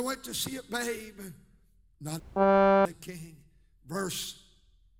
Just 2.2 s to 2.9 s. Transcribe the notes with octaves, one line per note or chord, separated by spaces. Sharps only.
G3